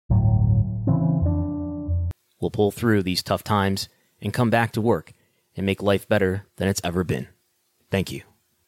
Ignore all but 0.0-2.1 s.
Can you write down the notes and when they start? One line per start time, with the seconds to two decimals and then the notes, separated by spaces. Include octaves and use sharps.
0.10 G1 D2 A2 F#3
0.87 C#3 E3 C4
1.21 F2 D4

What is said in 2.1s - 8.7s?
We'll pull through these tough times and come back to work and make life better than it's ever been. Thank you.